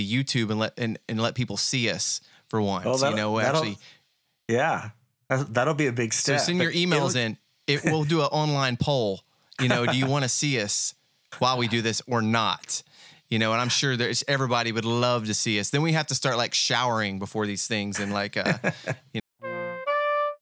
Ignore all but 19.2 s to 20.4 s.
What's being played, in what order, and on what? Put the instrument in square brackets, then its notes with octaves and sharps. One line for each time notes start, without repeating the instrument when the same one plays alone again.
[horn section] A#2 F3 C5
D5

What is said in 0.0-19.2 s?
YouTube and let and, and let people see us for once. Well, you that'll- know, actually. Yeah, That- that'll be a big step. So send your emails in. It we'll do an online poll. You know, do you want to see us while we do this or not? You know, and I'm sure there's everybody would love to see us. Then we have to start like showering before these things and like, uh, you